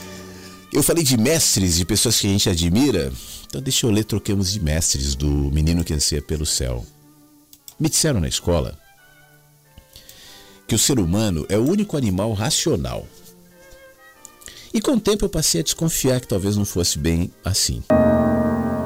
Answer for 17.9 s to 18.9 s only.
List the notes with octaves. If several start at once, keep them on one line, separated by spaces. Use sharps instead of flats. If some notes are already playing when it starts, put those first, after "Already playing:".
Already playing: F1 D#2 D#5